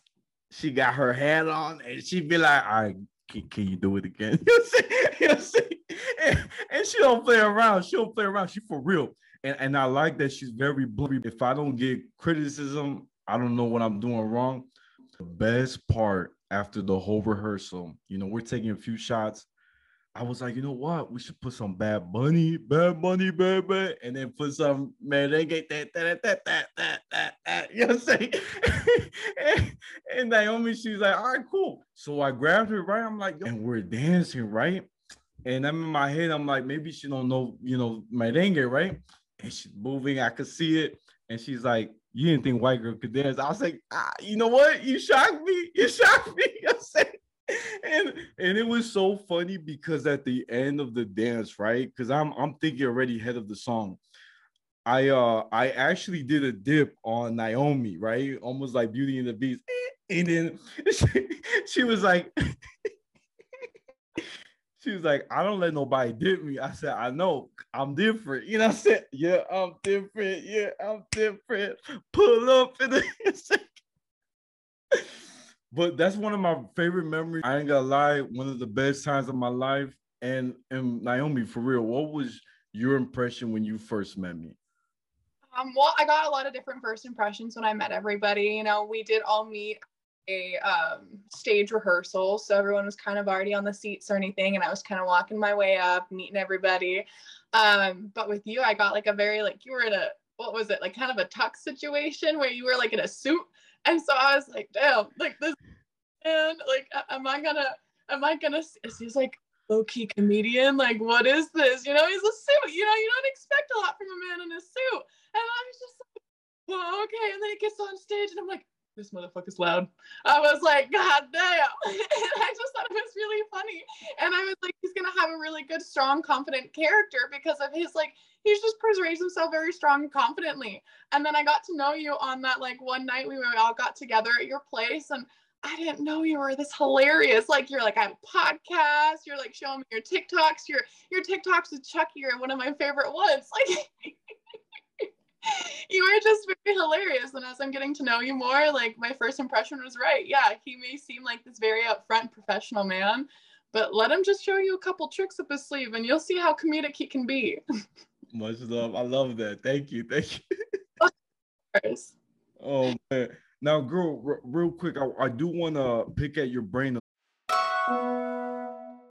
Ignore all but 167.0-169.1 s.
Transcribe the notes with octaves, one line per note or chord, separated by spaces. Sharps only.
E5 F#5 C#6
B3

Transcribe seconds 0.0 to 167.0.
she got her hat on and she'd be like right can, can you do it again? You see, you see? And, and, she don't play around. She don't play around. She for real. And, and i like that she's very blurry. If i don't get criticism i don't know what i'm doing wrong. The best part after the whole rehearsal, you know, we're taking a few shots. I was like, you know what? We should put some Bad Bunny, Bad Bunny, Bad Bunny, and then put some man. They that, that, that, that, that, that, that. You know what I'm saying? and, and Naomi, she's like, all right, cool. So I grabbed her, right? I'm like, and we're dancing, right? And I'm in my head, I'm like, maybe she don't know, you know, merengue, right? And she's moving, I could see it, and she's like, you didn't think white girl could dance. I was like, ah, you know what? You shocked me. You shocked me. I said, and and it was so funny because at the end of the dance, right? Because I'm I'm thinking already ahead of the song. I uh I actually did a dip on Naomi, right? Almost like Beauty and the Beast. And then she, she was like, she was like, I don't let nobody dip me. I said, I know, I'm different. You know, I said, Yeah, I'm different. Yeah, I'm different. Pull up in the But that's one of my favorite memories. I ain't gonna lie, one of the best times of my life. And and Naomi, for real, what was your impression when you first met me? Um, well, I got a lot of different first impressions when I met everybody. You know, we did all meet a um, stage rehearsal. So everyone was kind of already on the seats or anything. And I was kind of walking my way up, meeting everybody. Um, but with you, I got like a very, like, you were in a, what was it, like kind of a tux situation where you were like in a suit. And so I was like, damn, like this, and like, am I gonna, am I gonna, he's like, low key comedian. Like, what is this? You know, he's a suit. You know, you don't expect a lot from a man in a suit. And I was just like, well, okay. And then he gets on stage, and I'm like, this motherfucker's loud. I was like, God damn. and I just thought it was really funny. And I was like, he's going to have a really good, strong, confident character because of his, like, he's just portrays himself very strong and confidently. And then I got to know you on that, like, one night we all got together at your place. And I didn't know you were this hilarious. Like you're like I have a podcast. You're like showing me your TikToks. Your your TikToks with Chucky are one of my favorite ones. Like you were just very hilarious. And as I'm getting to know you more, like my first impression was right. Yeah, he may seem like this very upfront professional man, but let him just show you a couple tricks up his sleeve and you'll see how comedic he can be. Much love. I love that. Thank you. Thank you. oh man. Now, girl, r- real quick, I, I do want to pick at your brain a